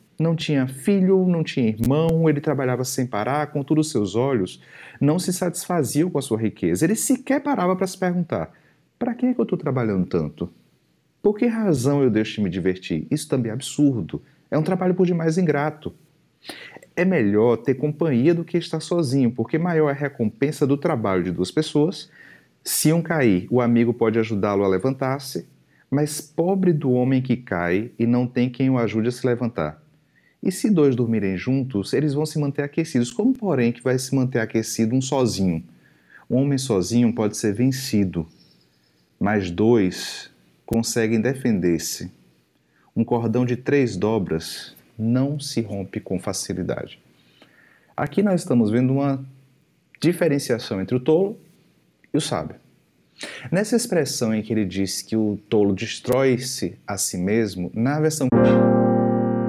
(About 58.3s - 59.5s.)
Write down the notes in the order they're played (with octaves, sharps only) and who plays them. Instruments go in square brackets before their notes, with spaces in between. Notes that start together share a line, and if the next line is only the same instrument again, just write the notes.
[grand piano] A#2 G3 C4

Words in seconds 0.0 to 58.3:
não tinha filho, não tinha irmão, ele trabalhava sem parar, com todos os seus olhos, não se satisfazia com a sua riqueza. Ele sequer parava para se perguntar: para que, que eu estou trabalhando tanto? Por que razão eu deixo de me divertir? Isso também é absurdo. É um trabalho por demais ingrato. É melhor ter companhia do que estar sozinho, porque maior é a recompensa do trabalho de duas pessoas. Se um cair, o amigo pode ajudá-lo a levantar-se, mas pobre do homem que cai e não tem quem o ajude a se levantar. E se dois dormirem juntos, eles vão se manter aquecidos. Como, porém, que vai se manter aquecido um sozinho? Um homem sozinho pode ser vencido, mas dois conseguem defender-se. Um cordão de três dobras não se rompe com facilidade. Aqui nós estamos vendo uma diferenciação entre o tolo e o sábio. Nessa expressão em que ele diz que o tolo destrói-se a si mesmo, na versão